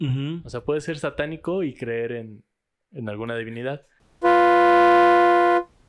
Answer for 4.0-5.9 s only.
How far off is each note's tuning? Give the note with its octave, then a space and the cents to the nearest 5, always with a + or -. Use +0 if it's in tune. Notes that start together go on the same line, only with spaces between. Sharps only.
F4 +0 B4 +0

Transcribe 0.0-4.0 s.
Ujú. O sea, puedes ser satánico y creer en, en alguna divinidad.